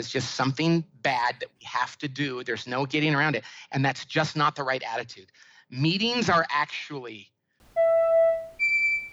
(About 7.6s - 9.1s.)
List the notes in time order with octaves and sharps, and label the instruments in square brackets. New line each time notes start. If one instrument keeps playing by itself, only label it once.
[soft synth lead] E5
D7